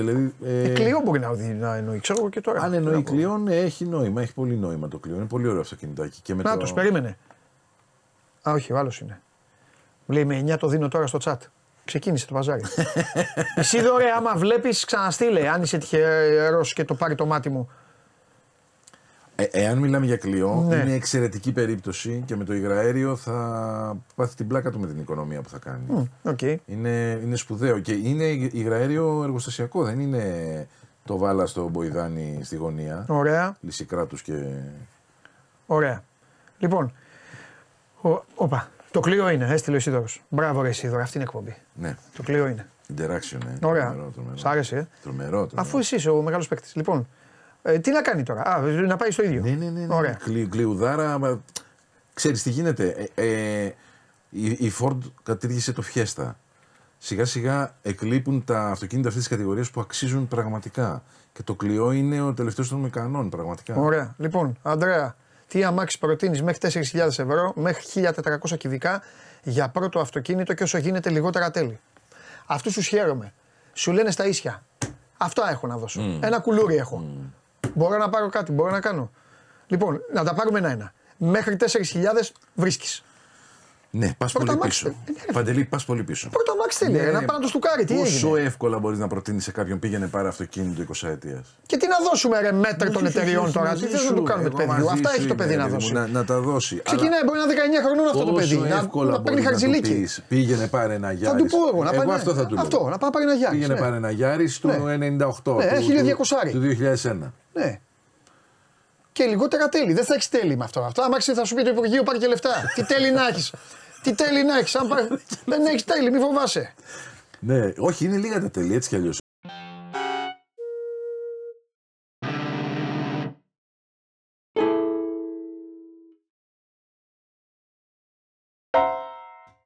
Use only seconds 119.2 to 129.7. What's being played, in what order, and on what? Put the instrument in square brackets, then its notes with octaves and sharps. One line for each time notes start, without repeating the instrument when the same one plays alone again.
[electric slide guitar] F3 G5
[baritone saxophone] C#3 [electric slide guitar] F#4 [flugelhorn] G4 [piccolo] F#5
[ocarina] A#4
[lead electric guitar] C2 D3
[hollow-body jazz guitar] E4 G#4 A4
[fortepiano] C5 E5 F#5 A#5